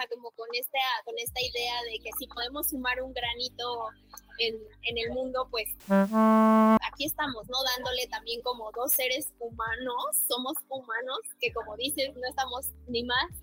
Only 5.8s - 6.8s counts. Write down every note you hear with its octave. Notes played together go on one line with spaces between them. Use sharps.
G3
A3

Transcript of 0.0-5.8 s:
como con esta, con esta idea de que si podemos sumar un granito en, en, el mundo, pues